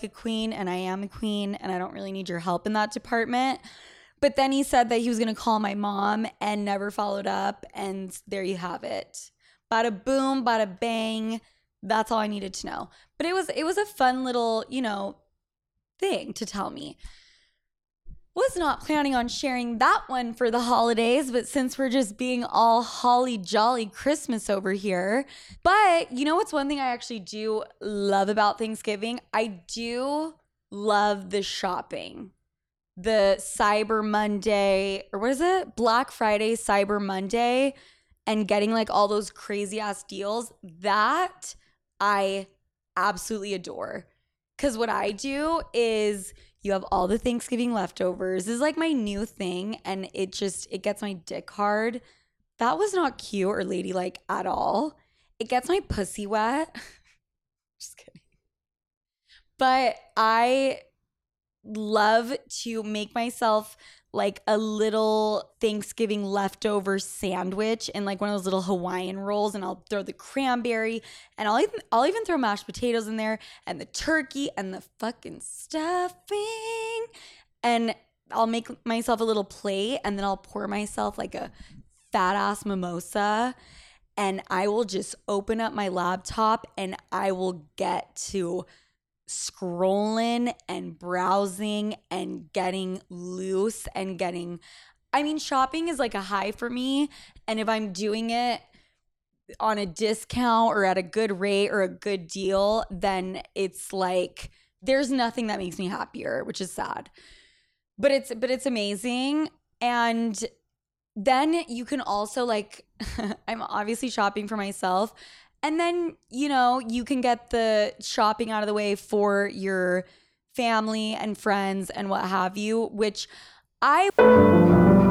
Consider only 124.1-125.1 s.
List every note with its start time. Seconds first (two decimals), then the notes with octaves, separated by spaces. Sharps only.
124.19 A3 B4
124.35 G2
124.52 F3
124.70 B1
124.86 G3